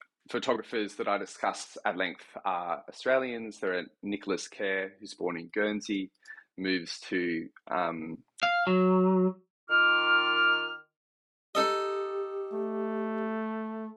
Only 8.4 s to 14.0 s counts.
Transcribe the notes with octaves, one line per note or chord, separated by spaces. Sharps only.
F5
F#3
D#3 F4 D6 F6
D#4 G4 A4 D#5
A3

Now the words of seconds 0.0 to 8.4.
photographers that I discussed at length are Australians. There are Nicholas Caire, who's born in Guernsey, moves to um,